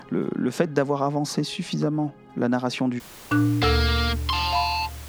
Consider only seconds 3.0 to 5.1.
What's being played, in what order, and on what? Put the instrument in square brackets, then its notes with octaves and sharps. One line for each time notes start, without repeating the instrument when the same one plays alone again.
[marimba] A#2 D4 F#6
[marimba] D2 A4 E6 [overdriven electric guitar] A#3
[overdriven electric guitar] A5 C6
[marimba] F5 B5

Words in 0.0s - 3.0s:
le fait d'avoir avancé suffisamment la narration du